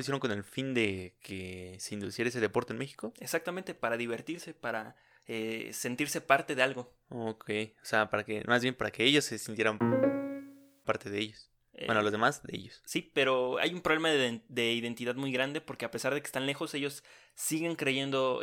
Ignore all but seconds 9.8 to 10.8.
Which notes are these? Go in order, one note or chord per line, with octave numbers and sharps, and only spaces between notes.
A#2
C4
C#4